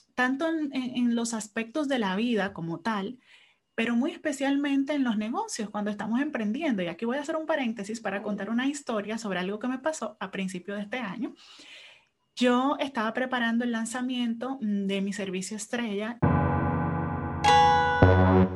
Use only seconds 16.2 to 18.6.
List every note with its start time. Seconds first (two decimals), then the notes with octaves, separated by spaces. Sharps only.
16.22 F#1 E2
17.44 B4 C#5 G#5
18.02 F#2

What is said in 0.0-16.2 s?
tanto en, los aspectos de la vida como tal, pero muy especialmente en los negocios, cuando estamos emprendiendo. Y aquí voy a hacer un paréntesis para contar una historia sobre algo que me pasó a principio de este año. Yo estaba preparando el lanzamiento mm, de mi servicio estrella.